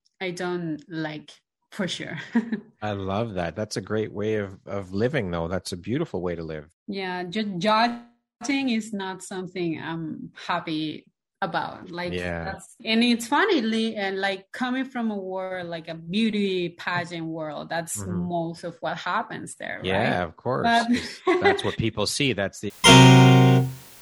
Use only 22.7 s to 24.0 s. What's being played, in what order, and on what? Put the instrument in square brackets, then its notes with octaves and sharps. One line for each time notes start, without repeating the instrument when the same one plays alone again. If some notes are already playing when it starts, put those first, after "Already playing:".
[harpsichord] C3 F#3 A#4 C6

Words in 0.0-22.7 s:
i don't like for sure. I love that. That's a great way of, of living, though. That's a beautiful way to live. Yeah, just judging is not something I'm happy about. Like, yeah, and it's funny, and like coming from a world like a beauty pageant world, that's mm-hmm. most of what happens there. Yeah, right? of course. But- that's what people see. That's the